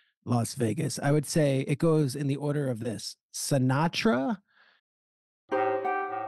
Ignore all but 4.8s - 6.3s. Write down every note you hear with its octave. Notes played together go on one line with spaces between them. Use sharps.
A2 D#4 G4 C5
G4 F#5
A2